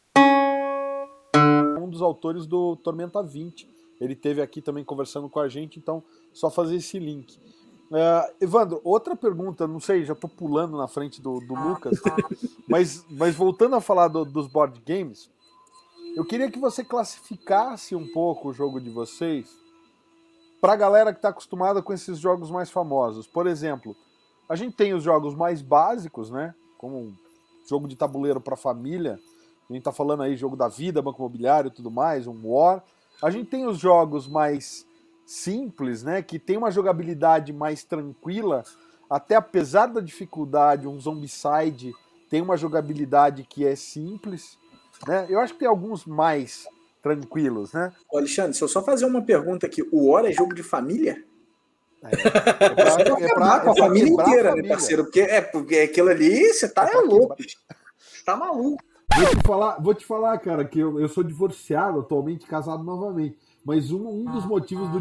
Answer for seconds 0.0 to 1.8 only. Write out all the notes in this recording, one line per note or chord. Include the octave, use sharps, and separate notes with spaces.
C#4
D3